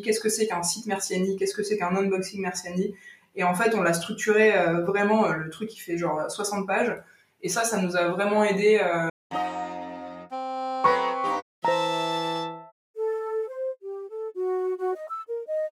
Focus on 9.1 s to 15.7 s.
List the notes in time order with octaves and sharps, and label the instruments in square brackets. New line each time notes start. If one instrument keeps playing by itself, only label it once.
[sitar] F2 D#4 D#5
[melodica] C4
[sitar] F#3 A3 B3 [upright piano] B4 C#6
[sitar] G2 D#4 G4
[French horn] E3 [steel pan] C5 A#5 [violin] E5 A5
[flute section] A4
C5
G4
A4
F#4
F#4
D#5
E6
A#4
D#5